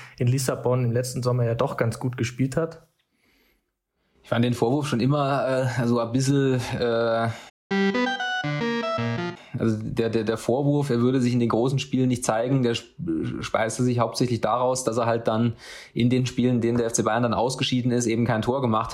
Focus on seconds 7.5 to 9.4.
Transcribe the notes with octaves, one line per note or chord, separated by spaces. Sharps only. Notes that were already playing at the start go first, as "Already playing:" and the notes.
G3
B3
G5
F#5
D3
A#3
E5
A#2
F3